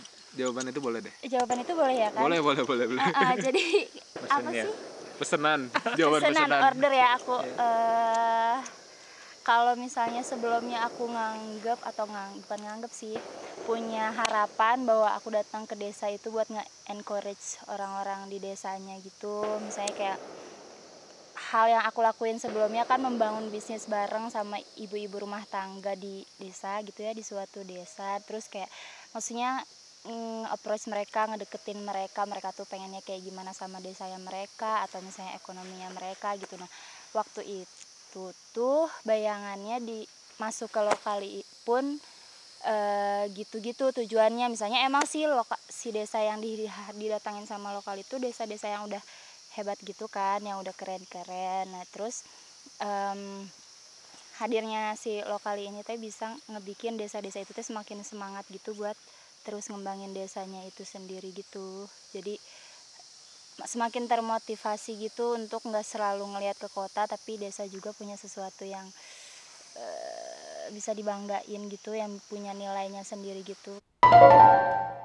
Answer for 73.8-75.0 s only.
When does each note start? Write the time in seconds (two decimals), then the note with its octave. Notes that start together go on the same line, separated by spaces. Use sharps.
74.03 B5
74.12 F5
74.21 C#5
74.30 A5
74.40 G5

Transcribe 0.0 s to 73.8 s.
jawaban itu boleh deh. jawaban itu boleh ya kan Boleh boleh boleh boleh. Ah, ah, jadi apa ya. sih Pesenan. Jawaban pesanan pesenan. order ya aku Iya. eh kalau misalnya sebelumnya aku nganggep atau ngang bukan nganggep sih punya harapan bahwa aku datang ke desa itu buat nge-encourage orang-orang di desanya gitu misalnya kayak hal yang aku lakuin sebelumnya kan membangun bisnis bareng sama ibu-ibu rumah tangga di desa gitu ya di suatu desa. Terus kayak maksudnya mm, approach mereka ngedeketin mereka mereka tuh pengennya kayak gimana sama desanya mereka atau misalnya ekonominya mereka gitu. Nah waktu itu tuh bayangannya di masuk ke lokali pun eh, gitu-gitu tujuannya. Misalnya emang sih loka, si desa yang di, didatangin sama lokal itu desa-desa yang udah hebat gitu kan yang udah keren-keren. Nah terus em, hadirnya si lokali ini teh bisa ngebikin desa-desa itu teh semakin semangat gitu buat terus ngembangin desanya itu sendiri gitu. Jadi semakin termotivasi gitu untuk nggak selalu ngelihat ke kota tapi desa juga punya sesuatu yang eh, bisa dibanggain gitu yang punya nilainya sendiri gitu.